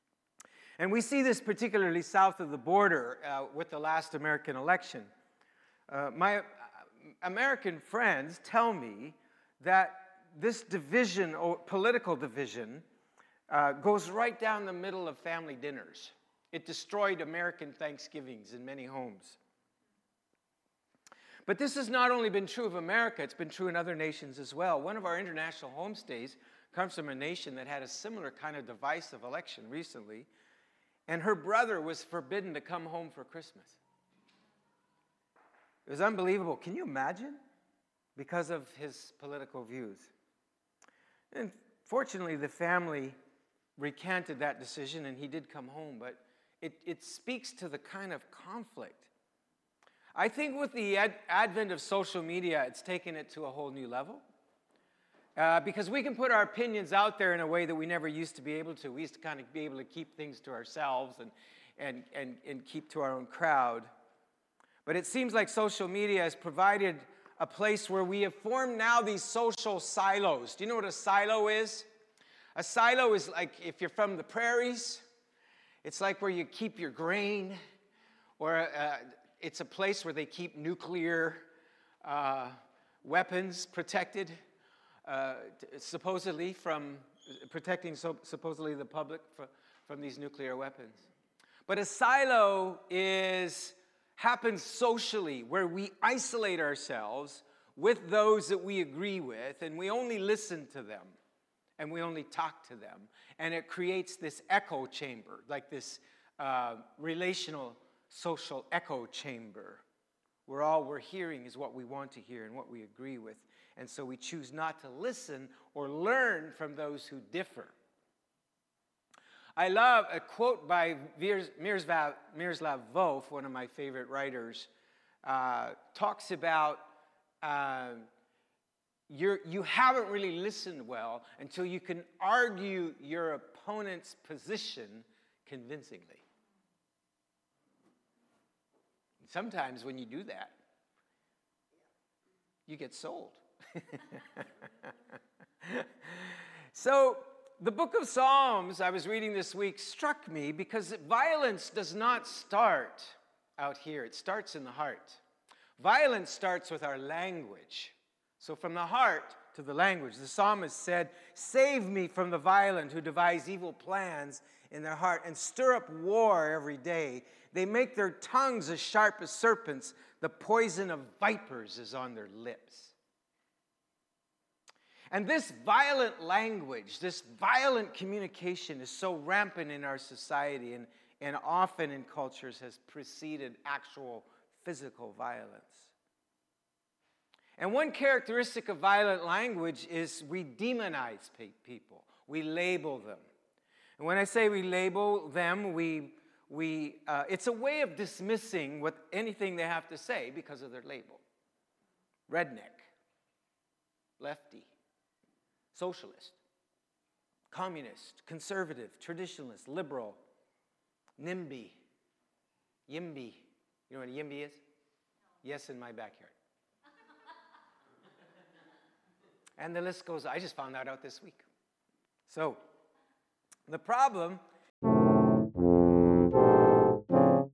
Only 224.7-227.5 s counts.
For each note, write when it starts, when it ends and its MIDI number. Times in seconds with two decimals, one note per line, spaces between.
224.84 225.42 42
224.84 225.42 45
224.84 225.42 48
224.84 225.42 51
224.84 225.42 57
225.56 226.25 35
225.56 226.25 41
226.32 226.92 34
226.32 226.92 44
226.32 226.92 47
226.32 226.92 67
226.32 226.92 69
226.32 226.92 72
227.10 227.37 45
227.10 227.37 49
227.10 227.37 53
227.10 227.37 60
227.10 227.37 62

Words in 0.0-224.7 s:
And we see this particularly south of the border uh, with the last American election. Uh, my uh, American friends tell me that this division, or political division, uh, goes right down the middle of family dinners. It destroyed American Thanksgivings in many homes. But this has not only been true of America, it's been true in other nations as well. One of our international homestays comes from a nation that had a similar kind of divisive election recently, and her brother was forbidden to come home for Christmas. It was unbelievable. Can you imagine? Because of his political views. And fortunately, the family recanted that decision and he did come home, but it, it speaks to the kind of conflict. I think with the ad- advent of social media, it's taken it to a whole new level. Uh, because we can put our opinions out there in a way that we never used to be able to. We used to kind of be able to keep things to ourselves and, and, and, and keep to our own crowd. But it seems like social media has provided a place where we have formed now these social silos. Do you know what a silo is? A silo is like if you're from the prairies, it's like where you keep your grain, or uh, it's a place where they keep nuclear uh, weapons protected uh, supposedly from protecting so, supposedly the public for, from these nuclear weapons. But a silo is happens socially, where we isolate ourselves with those that we agree with, and we only listen to them and we only talk to them. And it creates this echo chamber, like this uh, relational social echo chamber, where all we're hearing is what we want to hear and what we agree with. And so we choose not to listen or learn from those who differ. I love a quote by Miroslav, Volf, one of my favorite writers, uh, talks about uh, you haven't really listened well until you can argue your opponent's position convincingly. And sometimes when you do that, you get sold. so, the book of Psalms I was reading this week struck me because violence does not start out here, it starts in the heart. Violence starts with our language. So, from the heart to the language, the psalmist said, Save me from the violent who devise evil plans in their heart and stir up war every day. They make their tongues as sharp as serpents, the poison of vipers is on their lips. And this violent language, this violent communication is so rampant in our society and, and often in cultures has preceded actual physical violence. And one characteristic of violent language is we demonize people, we label them. And when I say we label them, we, we, uh, it's a way of dismissing what, anything they have to say because of their label redneck, lefty, socialist, communist, conservative, traditionalist, liberal, NIMBY, YIMBY. You know what a YIMBY is? Yes, in my backyard. and the list goes, I just found that out this week. So, the problem